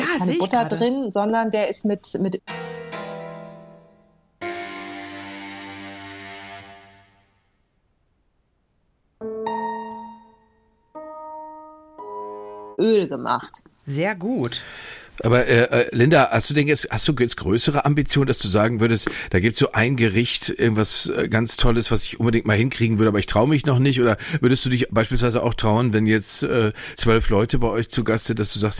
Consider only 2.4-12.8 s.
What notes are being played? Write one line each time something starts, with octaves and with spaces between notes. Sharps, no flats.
E2 A#3 B3 E4 G5 A#5
E3 G3 G#3 E4 F4
G2 F4
A3
A#5
D#4
G#2 G#4 B5